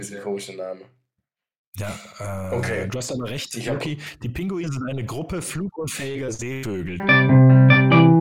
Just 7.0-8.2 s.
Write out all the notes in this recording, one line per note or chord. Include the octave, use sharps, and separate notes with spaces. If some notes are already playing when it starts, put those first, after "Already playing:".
Already playing: G3
C3 D5
C3
G3
C3 D5
E3 D5